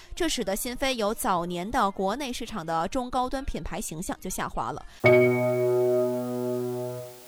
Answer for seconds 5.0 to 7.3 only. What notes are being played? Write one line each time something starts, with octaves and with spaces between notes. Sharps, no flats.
B2 D#5 C#7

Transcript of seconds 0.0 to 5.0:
这使得新飞由早年的国内市场的中高端品牌形象就下滑了，